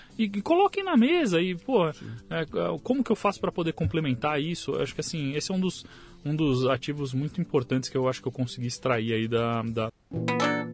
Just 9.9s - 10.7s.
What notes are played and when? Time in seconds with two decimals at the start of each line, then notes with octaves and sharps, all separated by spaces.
10.11 A#2 E3 C#4
10.28 B3
10.40 F#3 D4 A4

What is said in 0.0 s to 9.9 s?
e, e, coloquem na mesa e, pô, é, como que eu faço para poder complementar isso? Eu acho que assim, esse é um dos, um dos ativos muito importantes que eu acho que eu consegui extrair aí da, da,